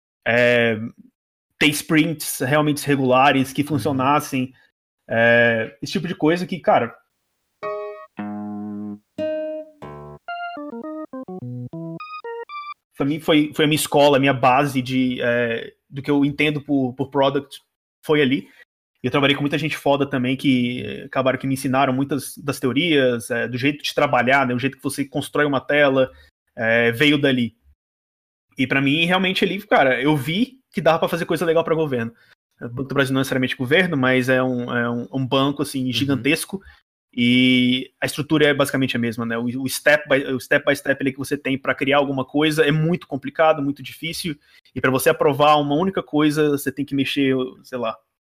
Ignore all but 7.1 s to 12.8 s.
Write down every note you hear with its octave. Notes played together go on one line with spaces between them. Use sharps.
G#4 D#5 C#6
G#2
D#4
D2
F5
D4
A#3
D#4
C4
F#3
B2
E3
D#6
A#4
D6